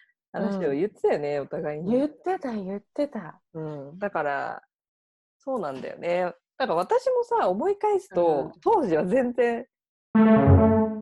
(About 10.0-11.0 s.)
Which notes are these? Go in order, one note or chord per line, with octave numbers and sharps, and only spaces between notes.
A3
A3
C#3
F#2
A3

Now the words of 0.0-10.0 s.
話を言ってたよね、お互いに。言ってた、言ってた。うん。だから、そうなんだよね。だから私もさ、思い返すと、うん当時は全然